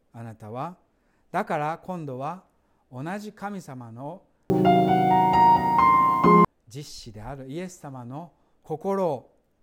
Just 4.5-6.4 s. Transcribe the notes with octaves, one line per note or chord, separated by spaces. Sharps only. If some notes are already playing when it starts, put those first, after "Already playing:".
Already playing: C3 D#3 F#3
F5
F#5
A#5
A#5
A#5
C6
F3 G#3 C6